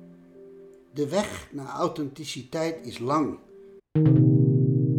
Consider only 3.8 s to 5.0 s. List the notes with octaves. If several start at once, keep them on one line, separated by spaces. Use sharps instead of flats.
D#3
C3
A#2